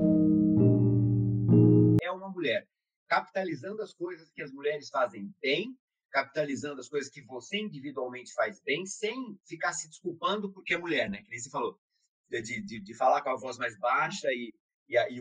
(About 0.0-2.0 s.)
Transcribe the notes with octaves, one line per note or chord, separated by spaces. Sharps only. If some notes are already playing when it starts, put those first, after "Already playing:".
Already playing: F3 G#3 D#4 A#4 D#5
A#2 G3 D4 G4
A#2 F3 A#3 D#4 G#4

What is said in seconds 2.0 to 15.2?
é uma mulher, capitalizando as coisas que as mulheres fazem bem, capitalizando as coisas que você individualmente faz bem, sem ficar se desculpando porque é mulher, né? Que nem você falou, de, de, de falar com a voz mais baixa e e aí